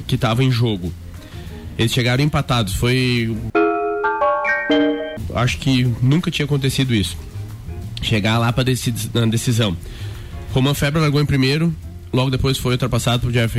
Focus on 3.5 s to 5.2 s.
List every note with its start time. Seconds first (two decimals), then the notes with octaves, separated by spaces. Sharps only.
3.55 E4 G#4 F5 E6 F6 D#7
4.04 A5 D6 F6 G6
4.21 D5 G#5 C#6
4.45 G6 A#6 C#7 D7
4.70 D4 A#4 D#5 C7 G7
5.00 D#5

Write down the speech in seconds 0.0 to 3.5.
que estava em jogo. Eles chegaram empatados, foi.